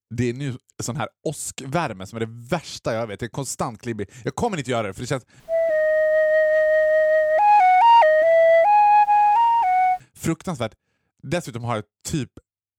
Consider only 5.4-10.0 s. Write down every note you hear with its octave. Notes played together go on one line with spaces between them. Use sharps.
E5
D#5
G#5
F#5
A#5
D#5
E5
G#5
G#5
A#5
F#5